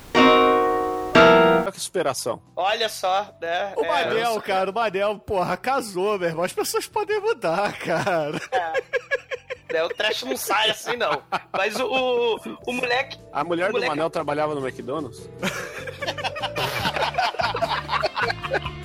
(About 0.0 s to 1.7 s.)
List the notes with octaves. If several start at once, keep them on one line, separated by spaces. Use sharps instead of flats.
C4 D#4 F#4 A#4
F3 G3 A#3 B3 E4 A#4